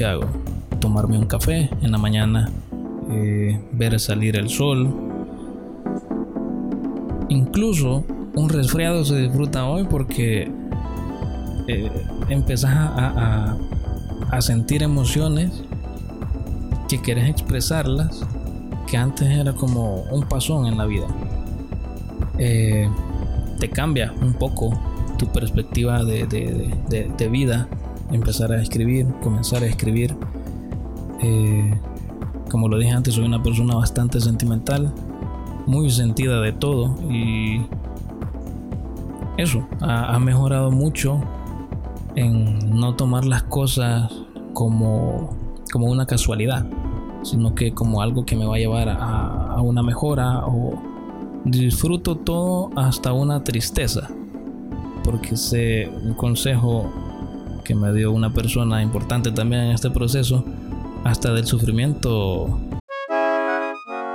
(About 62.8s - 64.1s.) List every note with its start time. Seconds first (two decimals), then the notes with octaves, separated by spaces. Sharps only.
62.90 C#5
63.10 C#4 E4 G#4 E5
63.48 F#5
63.61 D#6
63.74 D#6
63.87 A#3 C#4 F#4 D#6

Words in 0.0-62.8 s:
hago. Tomarme un café en la mañana, eh, ver salir el sol, incluso un resfriado se disfruta hoy porque eh, empezás a, a- sentir emociones que querés expresarlas que antes era como un pasón en la vida. Eh, te cambia un poco tu perspectiva de, de- de- vida, empezar a escribir, comenzar a escribir. Eh, como lo dije antes, soy una persona bastante sentimental, muy sentida de todo y eso ha, ha mejorado mucho en no tomar las cosas como, como una casualidad, sino que como algo que me va a llevar a, a una mejora o disfruto todo hasta una tristeza, porque sé un consejo que me dio una persona importante también en este proceso, hasta del sufrimiento